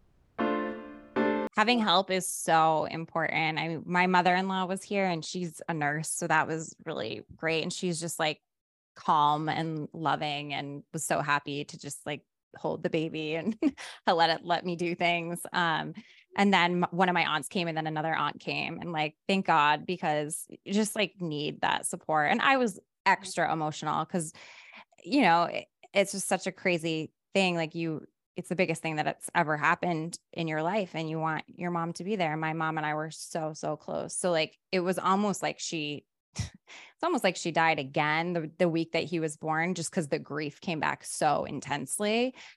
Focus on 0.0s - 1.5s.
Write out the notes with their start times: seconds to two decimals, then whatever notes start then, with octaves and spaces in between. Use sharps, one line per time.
0.39 A3 D4 F4 C5
1.16 A3 D4 G4 C5